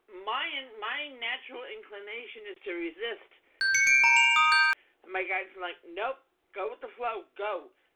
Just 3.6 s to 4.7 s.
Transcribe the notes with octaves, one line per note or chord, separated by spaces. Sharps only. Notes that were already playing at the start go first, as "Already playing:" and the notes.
G6
C#7
D7
A#5
F7
D#6
G6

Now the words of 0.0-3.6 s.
my my natural inclination is to resist.